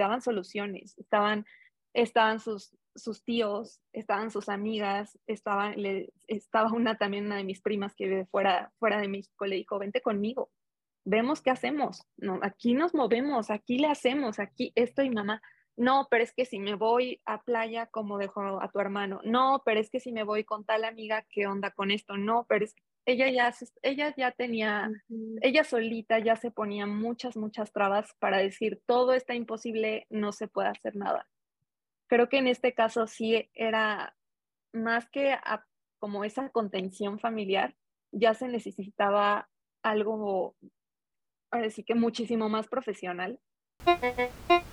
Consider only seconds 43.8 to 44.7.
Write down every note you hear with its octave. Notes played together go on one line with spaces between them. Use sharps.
F4
B3
B3
F4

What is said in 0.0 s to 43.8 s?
daban soluciones. Estaban, estaban sus, sus tíos, estaban sus amigas, le, estaba una también una de mis primas que vive fuera, fuera de México, le dijo, vente conmigo, vemos qué hacemos, no, aquí nos movemos, aquí le hacemos, aquí estoy mamá. No, pero es que si me voy a playa, como dejo a tu hermano? No, pero es que si me voy con tal amiga, ¿qué onda con esto? No, pero es ella ya, ella ya tenía, ella solita ya se ponía muchas, muchas trabas para decir, todo está imposible, no se puede hacer nada. Creo que en este caso sí era más que como esa contención familiar, ya se necesitaba algo, ahora sí que muchísimo más profesional